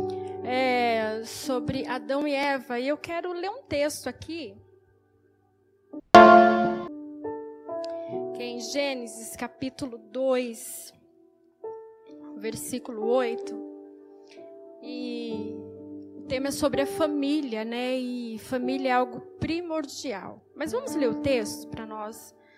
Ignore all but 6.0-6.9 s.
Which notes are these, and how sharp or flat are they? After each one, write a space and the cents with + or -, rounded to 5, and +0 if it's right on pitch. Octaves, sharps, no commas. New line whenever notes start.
A3 +0 F4 +0 C#5 +0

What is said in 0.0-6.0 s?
é, sobre Adão e Eva e eu quero ler um texto aqui